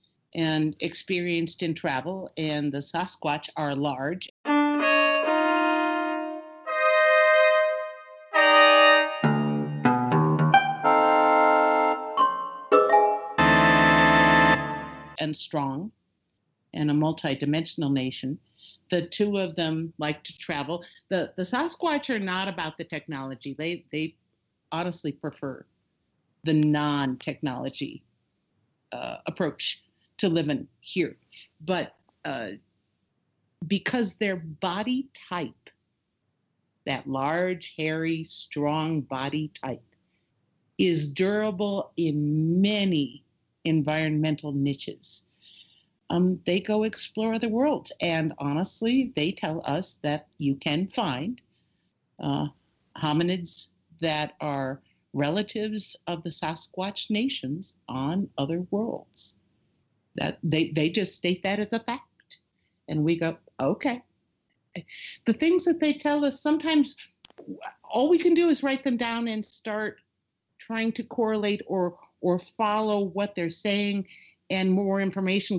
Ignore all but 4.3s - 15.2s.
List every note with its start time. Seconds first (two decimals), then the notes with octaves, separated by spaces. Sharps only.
4.46 D4
4.78 C#5 D#5
5.25 D#4 F4
6.68 C5 D#5
8.34 D#4 G#4 D5 D#5 G5 A#5
9.24 D2
9.85 B2
10.12 D#2
10.39 D#2
10.54 G5
10.84 C4 D#4 A4 F5
12.17 C#5 C6 C#6
12.72 G#4 B4 C5 D#5 D6 E6
12.89 E5 G#5
13.38 D2 E3 A3 C4 D#4 A5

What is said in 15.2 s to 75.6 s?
and strong and a multi-dimensional nation, the two of them like to travel. The the Sasquatch are not about the technology. They they honestly prefer the non-technology uh, approach to living here, but uh, because their body type, that large, hairy, strong body type, is durable in many environmental niches um, they go explore other worlds. And honestly, they tell us that you can find uh, hominids that are relatives of the Sasquatch nations on other worlds. That they, they just state that as a fact. And we go, okay. The things that they tell us sometimes all we can do is write them down and start trying to correlate or or follow what they're saying and more information